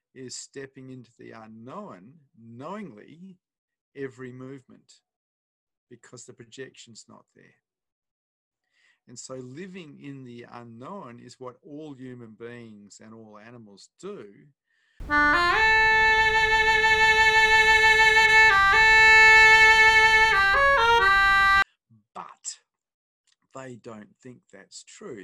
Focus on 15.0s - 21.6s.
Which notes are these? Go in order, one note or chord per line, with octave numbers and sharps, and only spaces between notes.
D4
F4
A4
A4
G4
A4
G4
C#5
A#4
G4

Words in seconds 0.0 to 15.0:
is stepping into the unknown knowingly every movement because the projection's not there. And so living in the unknown is what all human beings and all animals do,